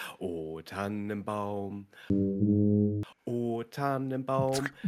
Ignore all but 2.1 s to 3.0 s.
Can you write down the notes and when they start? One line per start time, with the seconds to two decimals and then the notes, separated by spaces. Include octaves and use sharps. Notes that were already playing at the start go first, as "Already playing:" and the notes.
Already playing: G2
2.40 G#2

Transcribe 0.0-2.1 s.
Oh Tannenbaum,